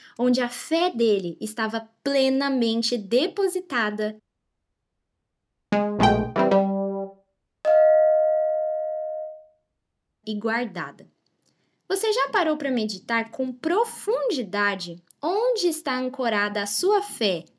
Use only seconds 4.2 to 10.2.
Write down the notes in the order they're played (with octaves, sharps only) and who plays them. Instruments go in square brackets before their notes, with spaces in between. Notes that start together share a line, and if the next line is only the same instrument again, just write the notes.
[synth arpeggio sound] G#3
A#1 B2 G#3 A3 G5
E3 G3 C4
G3
[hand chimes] D#5 F5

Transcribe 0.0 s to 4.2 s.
onde a fé dele estava plenamente depositada